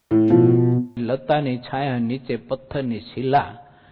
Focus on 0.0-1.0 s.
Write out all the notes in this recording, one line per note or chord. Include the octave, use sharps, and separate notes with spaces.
A2
B2 F3